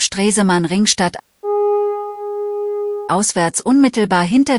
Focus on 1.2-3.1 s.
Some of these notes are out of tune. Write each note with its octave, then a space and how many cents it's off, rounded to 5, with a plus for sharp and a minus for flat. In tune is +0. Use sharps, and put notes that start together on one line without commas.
G#4 -10
G#4 -15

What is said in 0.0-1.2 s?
Stresemann Ringstadt